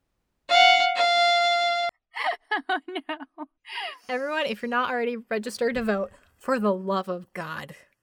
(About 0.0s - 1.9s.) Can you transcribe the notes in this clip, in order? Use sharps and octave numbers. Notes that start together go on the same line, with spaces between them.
F5 F#5
F5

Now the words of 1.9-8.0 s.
oh no. Everyone, if you're not already registered to vote, for the love of God,